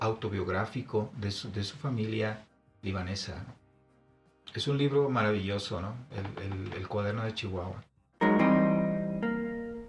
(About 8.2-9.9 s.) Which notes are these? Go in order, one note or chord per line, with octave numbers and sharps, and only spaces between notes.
F#3 G#3 D#4 A#4
E3 G3 C4 D#4
A#3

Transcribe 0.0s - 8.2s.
autobiográfico de su, familia libanesa. Es un libro maravilloso, ¿no? El, cuaderno de Chihuahua.